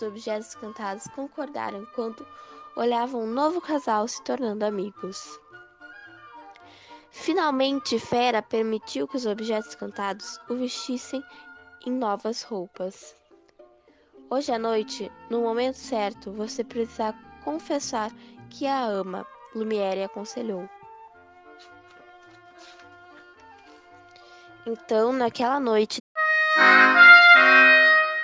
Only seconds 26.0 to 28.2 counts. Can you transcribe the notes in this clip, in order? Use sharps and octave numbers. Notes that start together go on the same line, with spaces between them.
D#5
G#3 C4 D#4 F#4
F5
C4 F#4 D#5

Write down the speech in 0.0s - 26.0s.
objetos cantados concordaram enquanto olhavam um novo casal se tornando amigos. Finalmente, Fera permitiu que os objetos cantados o vestissem em novas roupas. Hoje à noite, no momento certo, você precisa confessar que a ama, Lumiere aconselhou. Então, naquela noite,